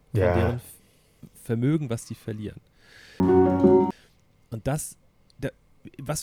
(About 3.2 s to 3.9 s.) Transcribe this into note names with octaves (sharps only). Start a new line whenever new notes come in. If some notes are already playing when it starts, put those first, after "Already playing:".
Already playing: F#2
F#4
C#4
F#3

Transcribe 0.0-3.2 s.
von Ja. deren Vermögen, was die verlieren.